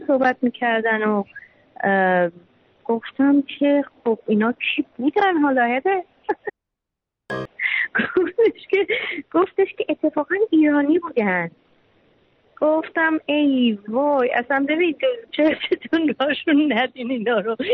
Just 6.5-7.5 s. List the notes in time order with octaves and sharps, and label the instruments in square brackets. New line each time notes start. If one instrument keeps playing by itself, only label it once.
[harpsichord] C2 [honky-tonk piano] C5 D#5 D6 [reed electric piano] G#6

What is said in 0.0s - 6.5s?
صحبت می‌کردن و گفتم که خب اینا کی بودن حالا؟